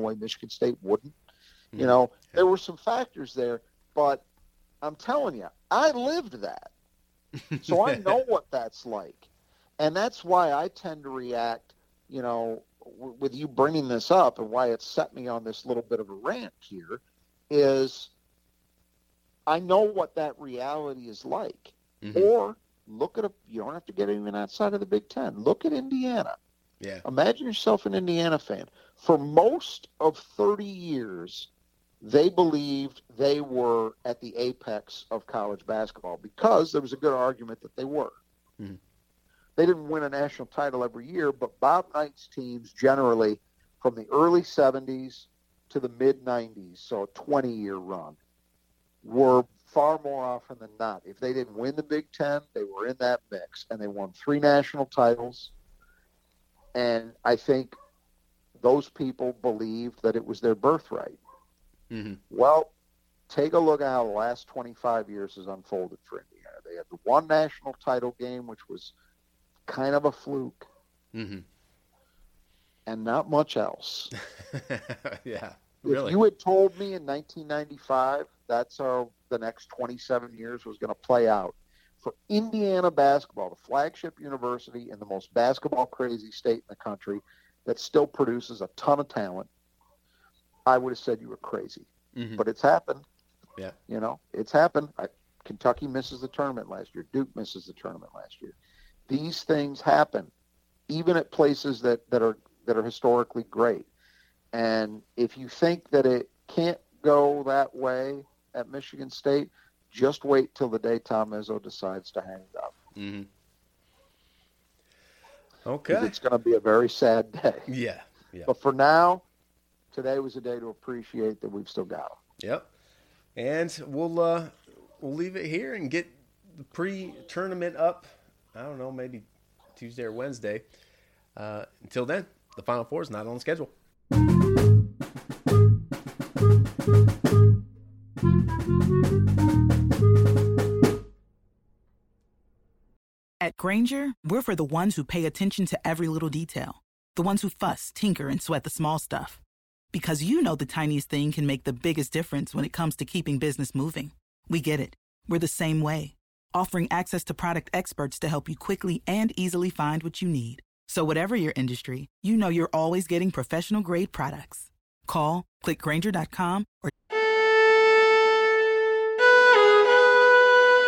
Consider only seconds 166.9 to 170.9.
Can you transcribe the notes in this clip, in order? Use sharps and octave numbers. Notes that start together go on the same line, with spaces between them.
A4
B4
G#4
B4